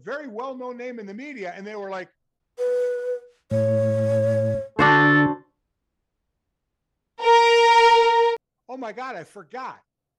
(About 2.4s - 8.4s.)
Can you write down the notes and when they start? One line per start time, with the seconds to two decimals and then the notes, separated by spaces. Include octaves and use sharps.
2.58 B4
3.51 A2 C#5
4.79 D3 D4 F#4 A4 C5
7.23 A#4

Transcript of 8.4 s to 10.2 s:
"Oh my God, I forgot."